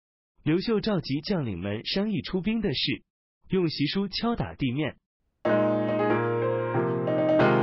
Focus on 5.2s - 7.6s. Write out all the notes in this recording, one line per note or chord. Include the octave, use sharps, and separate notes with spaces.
A#2 G#3 D#4
D#4
G#4
A#2 A#3 A#4
C5
C3 F3 A#3
D#4
D#4
D#4
C3 D#3 G#3 F4